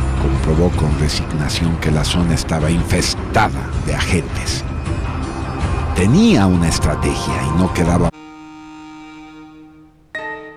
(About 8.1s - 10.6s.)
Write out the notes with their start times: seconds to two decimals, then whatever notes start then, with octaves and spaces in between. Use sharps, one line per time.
8.13 D#3
10.15 D#3 A4 D#5 A#6